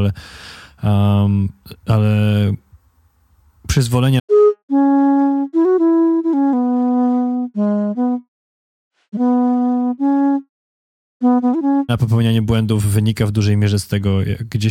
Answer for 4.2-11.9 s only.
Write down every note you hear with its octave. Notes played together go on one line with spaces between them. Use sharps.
G#4
C#4
E4
F#4
E4
E4
C#4
B3
G#3
B3
G#3
B3
C#4
B3
B3
E4
C#4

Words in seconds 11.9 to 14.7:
na popełnianie błędów wynika w dużej mierze z tego, gdzie